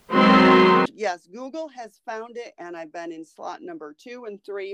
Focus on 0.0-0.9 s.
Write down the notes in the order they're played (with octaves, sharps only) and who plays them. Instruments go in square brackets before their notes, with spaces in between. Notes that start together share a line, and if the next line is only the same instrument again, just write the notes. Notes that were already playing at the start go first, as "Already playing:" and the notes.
[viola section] D#3 F#3 G#3 B3 C4 C6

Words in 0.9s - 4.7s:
Google, yes, Google has found it, and I've been in slot number two and three.